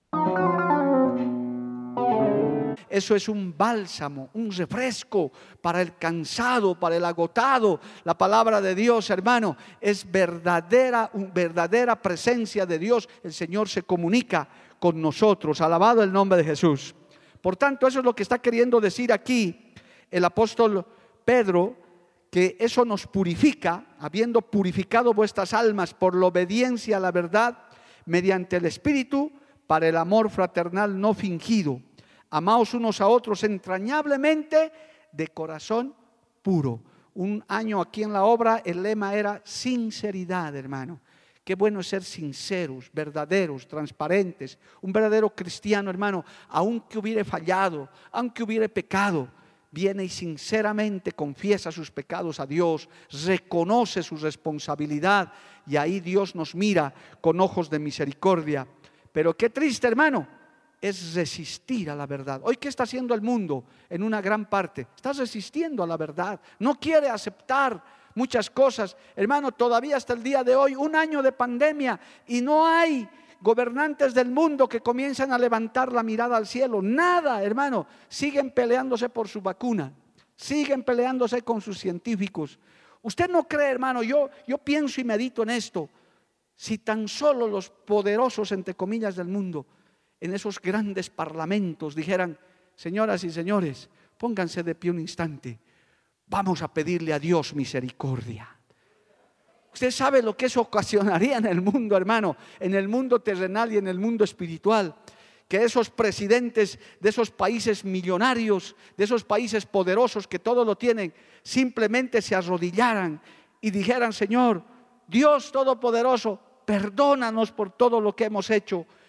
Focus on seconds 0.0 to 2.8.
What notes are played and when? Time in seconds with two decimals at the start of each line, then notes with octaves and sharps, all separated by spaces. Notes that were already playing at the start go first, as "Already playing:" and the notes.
0.13 F3 D#4
0.26 F#3
0.36 F3 F#4
0.46 F4
0.58 F4
0.70 D4
0.81 C#4
0.94 C4
1.05 B2
1.97 C3 B3
2.11 C3 A3
2.20 C#3
2.26 G#3
2.35 D#3
2.42 D3 A3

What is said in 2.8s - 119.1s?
Eso es un bálsamo, un refresco para el cansado, para el agotado. La palabra de Dios, hermano, es verdadera, verdadera presencia de Dios. El Señor se comunica con nosotros. Alabado el nombre de Jesús. Por tanto, eso es lo que está queriendo decir aquí el apóstol Pedro, que eso nos purifica, habiendo purificado vuestras almas por la obediencia a la verdad, mediante el Espíritu, para el amor fraternal no fingido. Amaos unos a otros entrañablemente de corazón puro. Un año aquí en la obra el lema era sinceridad, hermano. Qué bueno ser sinceros, verdaderos, transparentes. Un verdadero cristiano, hermano, aunque hubiere fallado, aunque hubiere pecado, viene y sinceramente confiesa sus pecados a Dios, reconoce su responsabilidad y ahí Dios nos mira con ojos de misericordia. Pero qué triste, hermano, es resistir a la verdad. Hoy, ¿qué está haciendo el mundo en una gran parte? Está resistiendo a la verdad. No quiere aceptar muchas cosas. Hermano, todavía hasta el día de hoy, un año de pandemia y no hay gobernantes del mundo que comienzan a levantar la mirada al cielo. Nada, hermano. Siguen peleándose por su vacuna. Siguen peleándose con sus científicos. Usted no cree, hermano, yo, yo pienso y medito en esto. Si tan solo los poderosos, entre comillas, del mundo, en esos grandes parlamentos dijeran, señoras y señores, pónganse de pie un instante. Vamos a pedirle a Dios misericordia. Usted sabe lo que eso ocasionaría en el mundo, hermano, en el mundo terrenal y en el mundo espiritual. Que esos presidentes de esos países millonarios, de esos países poderosos que todo lo tienen, simplemente se arrodillaran y dijeran, Señor, Dios Todopoderoso, perdónanos por todo lo que hemos hecho.